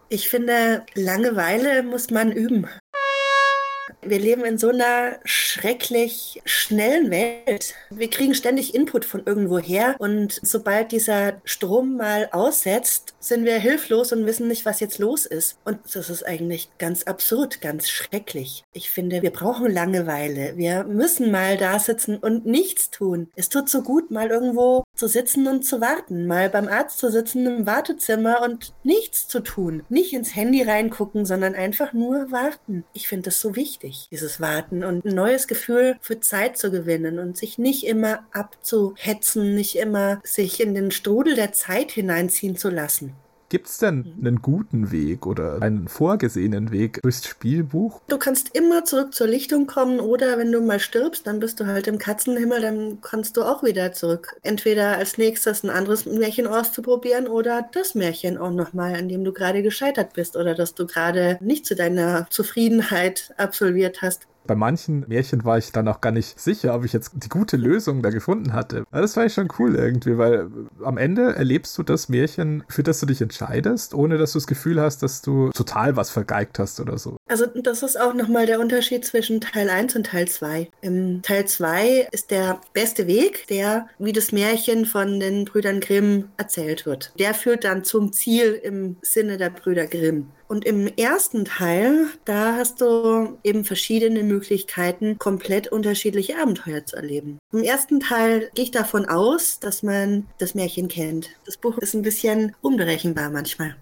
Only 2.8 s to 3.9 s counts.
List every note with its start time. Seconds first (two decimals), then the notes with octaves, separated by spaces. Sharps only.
2.96 C#5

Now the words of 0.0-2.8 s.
Ich finde, Langeweile muss man üben.